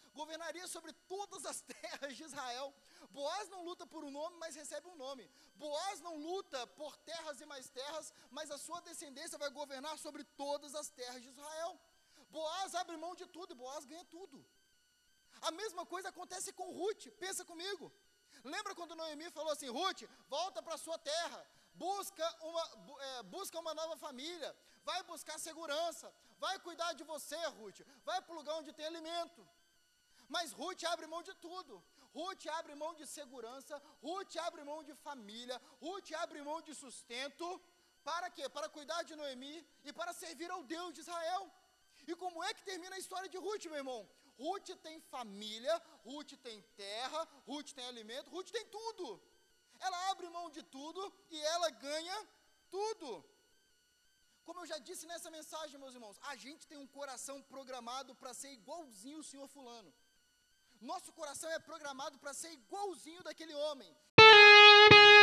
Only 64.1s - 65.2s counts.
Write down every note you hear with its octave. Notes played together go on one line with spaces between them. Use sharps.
A4
G#4
G#4